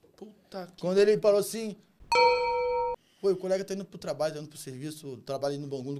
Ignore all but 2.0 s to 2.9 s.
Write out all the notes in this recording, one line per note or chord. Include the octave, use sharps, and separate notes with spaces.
B4 A#5